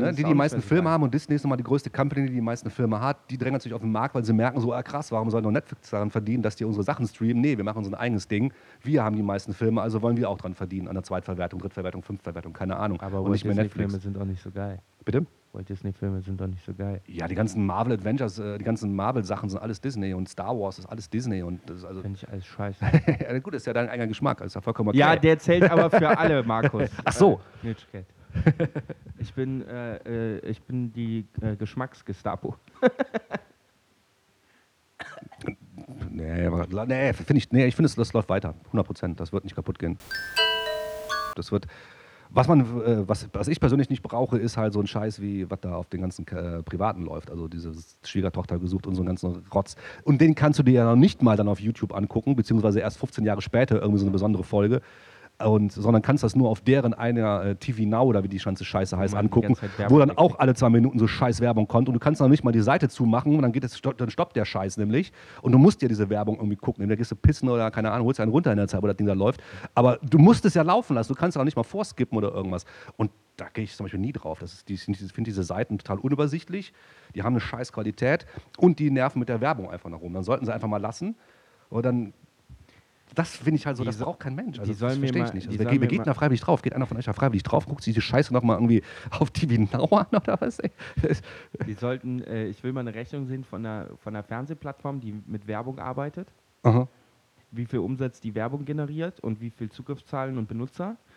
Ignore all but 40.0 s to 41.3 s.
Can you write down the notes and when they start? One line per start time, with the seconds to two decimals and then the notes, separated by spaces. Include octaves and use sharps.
40.11 G6 A6
40.36 A4 E5 B5 G6 E7
40.66 D#5
41.10 C#6 D6 F#6 G#6